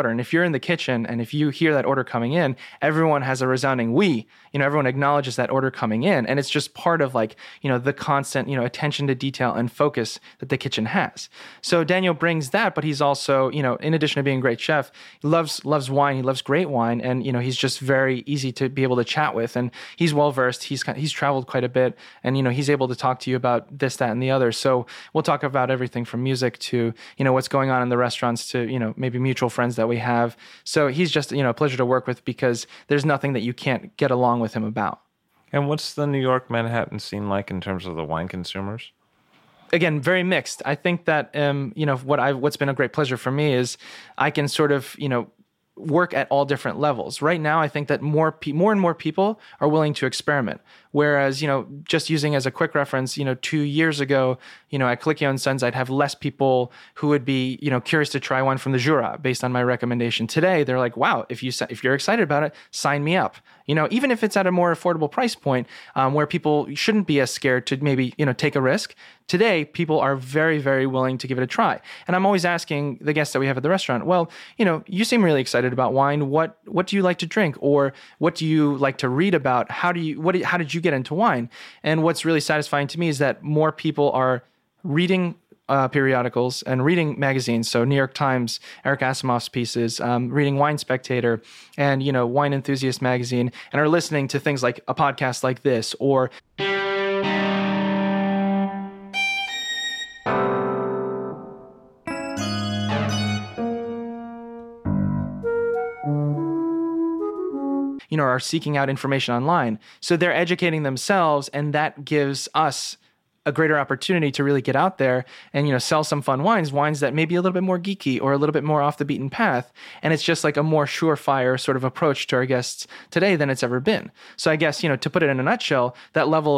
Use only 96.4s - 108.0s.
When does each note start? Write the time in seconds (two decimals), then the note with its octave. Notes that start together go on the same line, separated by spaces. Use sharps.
96.60 G3
97.24 G3 D#4
99.14 G5
99.50 A#6
100.26 C3 G3 A3 B3
102.07 C#4 E4 E7
102.37 G#2 F4 D#5 F#6 G#6
102.89 D3 G#3 A3
103.09 F#5 D#6 F#6
103.58 A#3
104.85 G1
105.43 A#4
105.75 F#5
106.05 D3
106.35 E4
107.19 G#4
107.37 F#4
107.52 C#4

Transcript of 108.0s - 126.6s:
you know are seeking out information online. So they're educating themselves, and that gives us a greater opportunity to really get out there and you know sell some fun wines wines that may be a little bit more geeky or a little bit more off the beaten path. And it's just like a more surefire sort of approach to our guests today than it's ever been. So i guess you know to put it in a nutshell that level